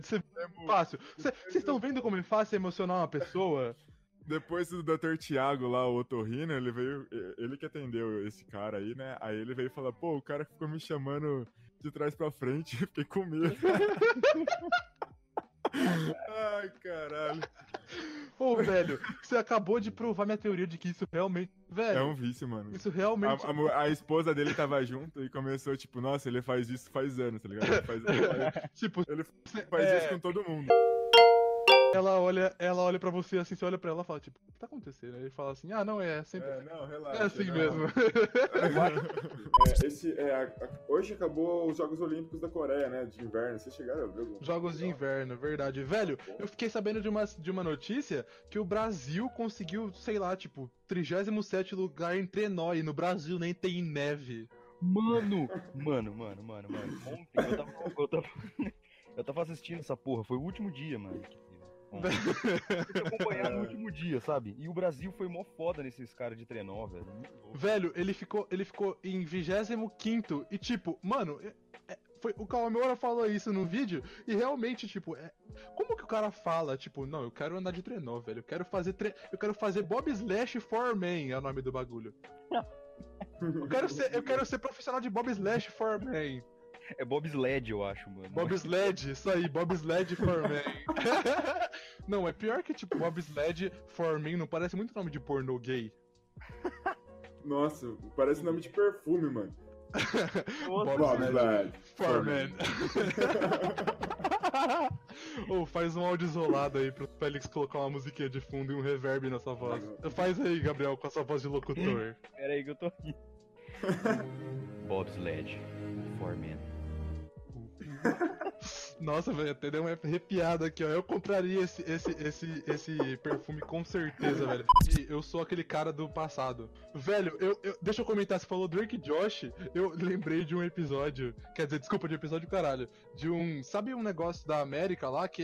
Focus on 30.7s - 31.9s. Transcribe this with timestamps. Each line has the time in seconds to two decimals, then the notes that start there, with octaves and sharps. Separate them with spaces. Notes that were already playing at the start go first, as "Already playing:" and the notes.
Already playing: G4 A#4 F5
31.13 A#4 F5 A#5
31.68 G4 C5 G5 A#5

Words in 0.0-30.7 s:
Isso é fácil. Vocês estão vendo como é fácil emocionar uma pessoa? Depois do Dr. Tiago lá, o Otorrino, ele veio. Ele que atendeu esse cara aí, né? Aí ele veio falar, pô, o cara ficou me chamando de trás pra frente, fiquei com medo. Ai, caralho. Ô, velho, você acabou de provar minha teoria de que isso realmente. Velho, É um vício, mano. isso A, realmente. a mu- a esposa dele tava junto e começou, tipo, nossa, ele faz isso faz anos, tá ligado? Ele faz, ele faz- Tipo, ele faz É, isso com todo mundo.